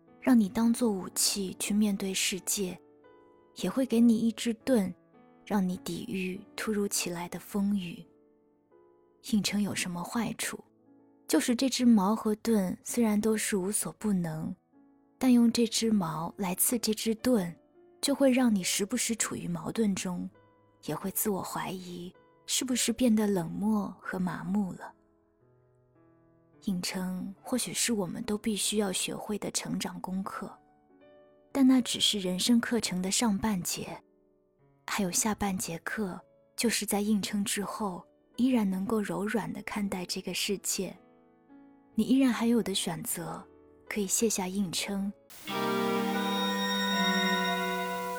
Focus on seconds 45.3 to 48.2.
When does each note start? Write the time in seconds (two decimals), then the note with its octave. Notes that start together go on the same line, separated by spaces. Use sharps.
45.49 C3 G3 A#3 D#4 G4 A#4
46.14 B4 A#6
46.89 F#3 F#4 F5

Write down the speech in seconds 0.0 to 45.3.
让你当做武器去面对世界，也会给你一支盾，让你抵御突如其来的风雨。硬撑有什么坏处？就是这只矛和盾虽然都是无所不能，但用这支矛来刺这支盾，就会让你时不时处于矛盾中，也会自我怀疑，是不是变得冷漠和麻木了。硬撑或许是我们都必须要学会的成长功课，但那只是人生课程的上半节，还有下半节课，就是在硬撑之后，依然能够柔软的看待这个世界。你依然还有的选择，可以卸下硬撑，